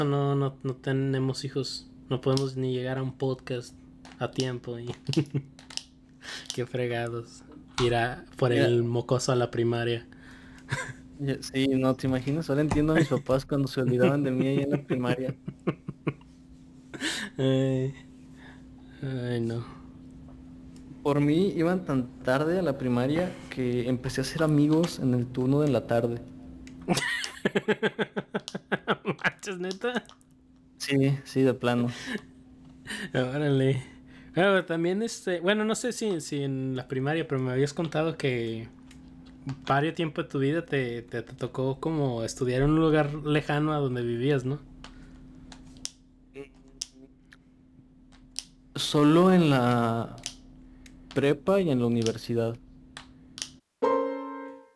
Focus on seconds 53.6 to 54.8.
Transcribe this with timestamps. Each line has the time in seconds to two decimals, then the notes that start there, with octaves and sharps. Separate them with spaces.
53.82 C#4 A4 A#4 C5 A#5 C6